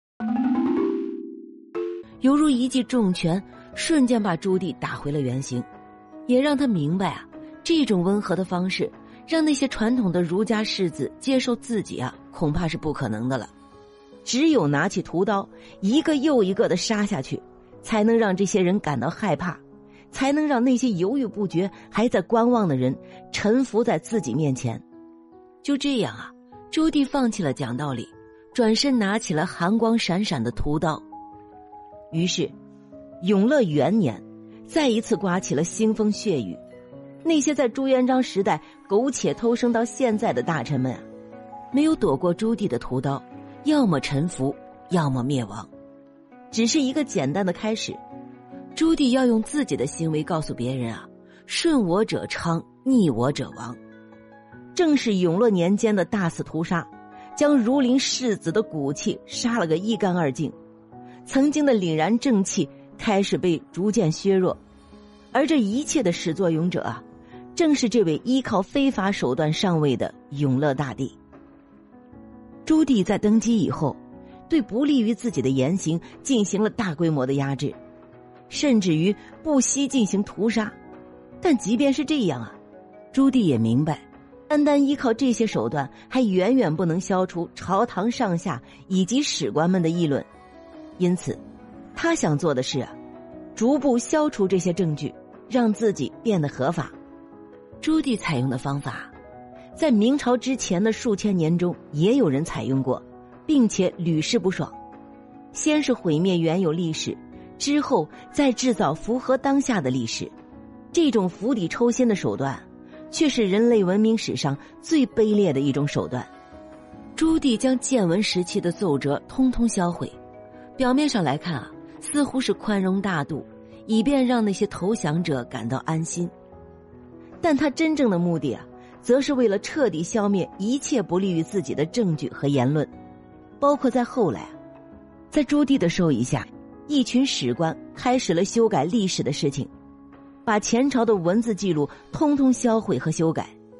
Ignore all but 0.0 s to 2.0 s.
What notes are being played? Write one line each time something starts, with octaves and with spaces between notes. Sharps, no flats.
A3
B3
C4
B3 D4
C4 E4
D4 F4
E4 G4
F4 A4